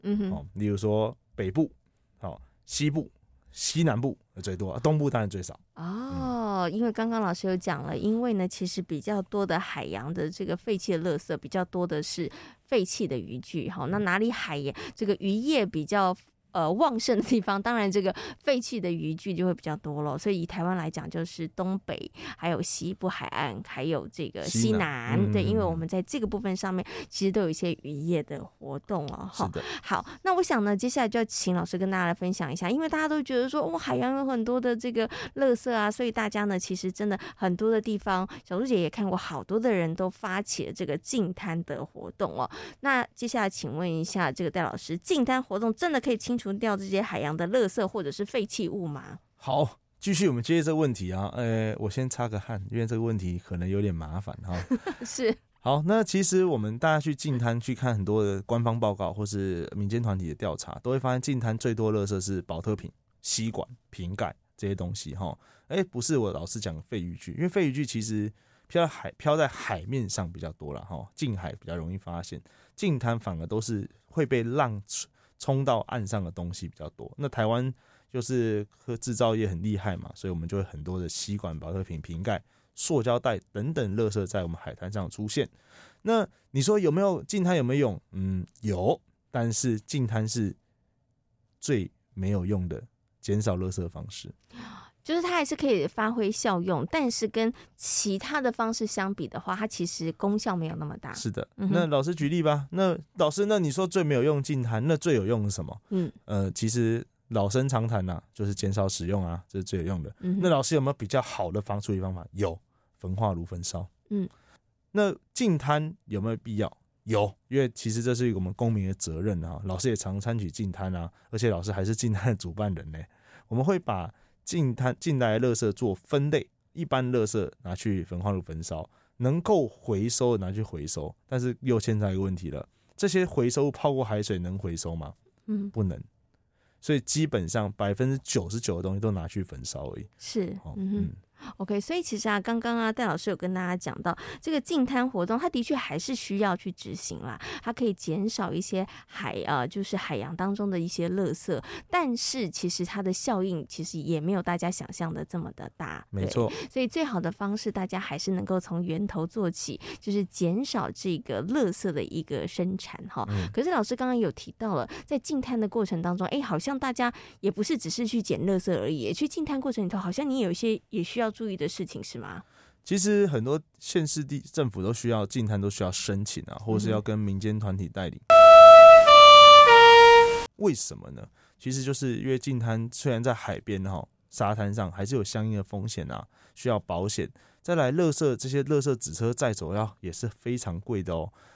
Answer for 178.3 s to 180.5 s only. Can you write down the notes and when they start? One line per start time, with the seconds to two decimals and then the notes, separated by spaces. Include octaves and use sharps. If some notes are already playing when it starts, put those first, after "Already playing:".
Already playing: E5
179.07 D5
179.67 A#4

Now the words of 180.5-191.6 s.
为什么呢？其实就是因为净滩虽然在海边哈，沙滩上还是有相应的风险啊，需要保险。再来，乐色这些乐色纸车载走要也是非常贵的哦。